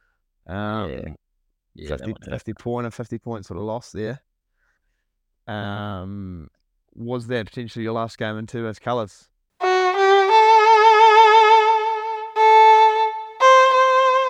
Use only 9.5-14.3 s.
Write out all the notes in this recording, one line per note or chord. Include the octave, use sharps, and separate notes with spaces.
F#4
G4
A4
A4
C5
C5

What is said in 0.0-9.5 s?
Um, yeah, yeah, that 50, one hurt. 50 point and 50 point sort of loss there. Um, was that potentially your last game in Tours colours